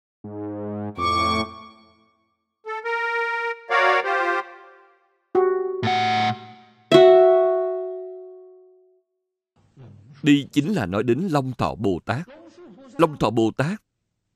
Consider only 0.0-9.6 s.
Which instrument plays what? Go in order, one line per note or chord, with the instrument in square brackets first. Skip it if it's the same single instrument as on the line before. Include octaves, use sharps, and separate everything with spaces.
[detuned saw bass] G#2
[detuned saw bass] F2 [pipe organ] A2 C#6 [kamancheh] D6
[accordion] A4
A#4
F#4 A#4 C#5 D5 F5
F4 G4 C5
[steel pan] F#4 G4
[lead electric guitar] A2 F#5
[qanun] F#4 E5